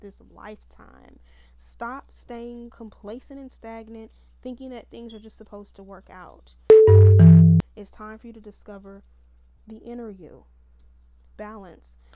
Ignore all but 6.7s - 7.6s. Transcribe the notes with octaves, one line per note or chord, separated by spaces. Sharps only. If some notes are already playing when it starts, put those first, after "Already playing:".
Already playing: A4
G2
E3